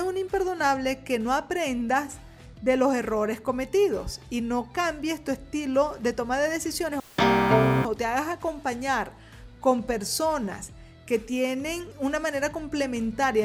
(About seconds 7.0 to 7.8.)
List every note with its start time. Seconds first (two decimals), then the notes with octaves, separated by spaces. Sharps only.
7.18 C2 G3 A#3 G4
7.50 C3 A4 E5 A#5